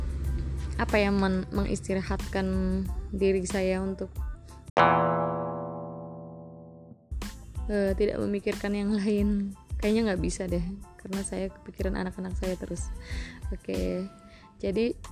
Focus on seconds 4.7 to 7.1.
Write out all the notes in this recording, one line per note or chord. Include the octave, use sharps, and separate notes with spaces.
E2 A#2 E3